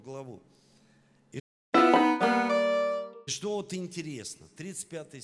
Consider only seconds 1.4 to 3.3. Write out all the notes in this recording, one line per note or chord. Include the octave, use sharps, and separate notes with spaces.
B3 E4 F4
D#4 B5
G3 A#3 B3
D5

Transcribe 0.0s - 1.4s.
главу. И